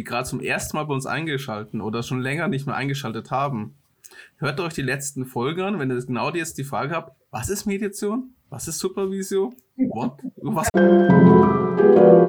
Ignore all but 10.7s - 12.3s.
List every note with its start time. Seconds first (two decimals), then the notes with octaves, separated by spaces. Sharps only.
10.74 G3 F4 C5 G6
11.09 G#1 F2 C3 G#3 B5
11.26 F#4 G#4 A4
11.43 D6
11.77 G#3 B3 F4 G4 G#4
11.96 F3 F#4 A#4 B4 D5 F5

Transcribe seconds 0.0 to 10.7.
gerade zum ersten Mal bei uns eingeschalten oder schon länger nicht mehr eingeschaltet haben. Hört euch die letzten Folgen an, wenn ihr genau jetzt die Frage habt, was ist Mediation? Was ist Supervision? What? Was